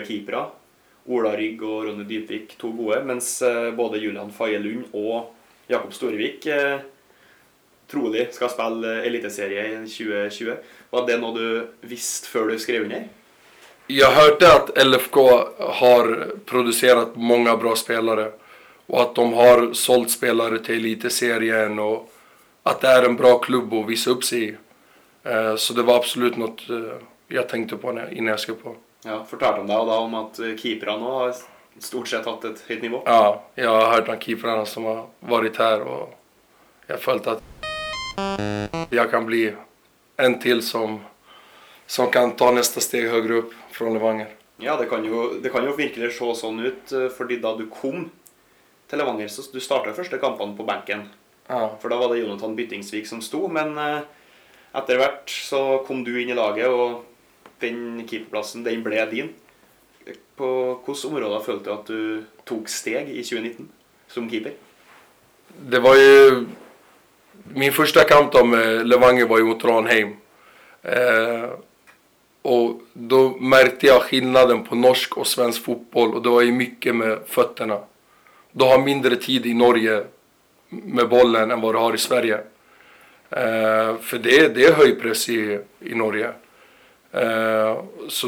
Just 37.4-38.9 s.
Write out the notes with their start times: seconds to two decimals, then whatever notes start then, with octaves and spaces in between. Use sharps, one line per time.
37.63 D#5
37.93 C6
38.18 G3
38.38 G#2
38.74 E3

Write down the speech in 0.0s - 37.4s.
keepere. Ola Rygg og Ronny Dybvik, to gode. Mens eh, både Julian Faye Lund og Jakob Storevik eh, trolig skal spille eh, eliteserie i 2020. Var det noe du visste før du skrev under? Jag hörde att LFK har producerat många bra spelare och att de har sålt spelare till Eliteserien och att det är en bra klubb att visa upp sig i. Så det var absolut något jag tänkte på innan jag skrev på. Ja, Fortalte de deg da om at eh, keeperne nå har stort sett hatt et høyt nivå? Ja, jag har hört om keeprarna som har varit här och jag har följt att